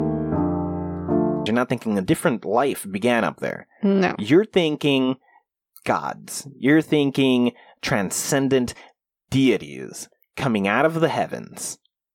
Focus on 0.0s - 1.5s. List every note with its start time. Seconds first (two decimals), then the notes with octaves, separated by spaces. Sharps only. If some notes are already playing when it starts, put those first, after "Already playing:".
Already playing: D#2 D#3 A3 G4
0.32 F2 D3 F3
1.08 D2 D3 F3 A3 F4